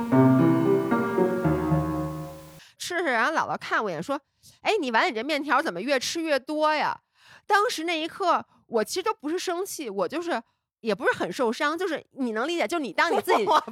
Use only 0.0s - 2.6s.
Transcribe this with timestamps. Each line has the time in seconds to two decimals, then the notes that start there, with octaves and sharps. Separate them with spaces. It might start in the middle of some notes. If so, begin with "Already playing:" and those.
Already playing: A#3
0.12 C3
0.39 E3
0.65 G3
0.91 A#3
1.18 F#3
1.44 D#2
1.71 D#2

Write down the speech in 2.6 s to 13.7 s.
吃着，然后姥姥看我一眼说：“哎，你碗里这面条怎么越吃越多呀？”当时那一刻，我其实都不是生气，我就是。也不是很受伤，就是你能理解，就你当你自己，